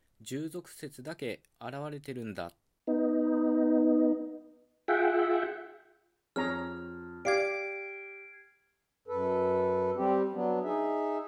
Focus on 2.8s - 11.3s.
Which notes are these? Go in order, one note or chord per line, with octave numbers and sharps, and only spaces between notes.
B3 D#4
F4 G#4 E5 F#5 G5
F2 G#4 C#5 A#5 F6
G4 D5 F5 D6 G#6 C7 D7
F#2 A4 B4
G3 C4 G4
F#3 B3 D4
D#4 G#4 E5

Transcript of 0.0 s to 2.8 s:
従属説だけ現れてるんだ